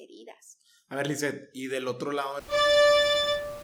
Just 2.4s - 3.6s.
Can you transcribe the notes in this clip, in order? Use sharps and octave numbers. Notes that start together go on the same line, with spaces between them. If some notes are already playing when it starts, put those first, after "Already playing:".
D5 A6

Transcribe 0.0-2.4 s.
heridas. A ver, Lizeth, y del otro lado